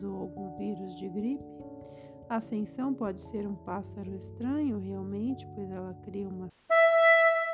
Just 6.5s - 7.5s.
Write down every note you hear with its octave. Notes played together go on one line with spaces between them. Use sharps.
E5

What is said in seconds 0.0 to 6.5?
ou algum vírus de gripe. A ascensão pode ser um pássaro estranho realmente, pois ela cria uma